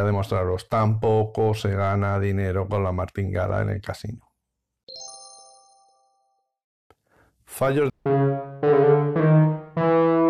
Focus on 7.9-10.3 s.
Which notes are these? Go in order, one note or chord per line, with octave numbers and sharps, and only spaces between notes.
C#3
D3
C#3
D3
E3
D#3
E3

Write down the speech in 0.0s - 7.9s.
a demostraros, tampoco se gana dinero con la martingala en el casino. Fallos